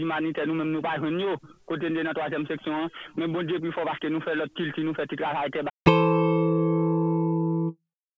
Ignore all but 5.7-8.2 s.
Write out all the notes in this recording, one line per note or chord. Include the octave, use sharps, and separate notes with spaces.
E3 A4 C5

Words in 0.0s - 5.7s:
humanitaire, nous-mêmes, nous pas yo, côté de 3e section, hein. mais bon Dieu, plus fort parce que nous faisons l'autre tilt, nous faisons petit travail,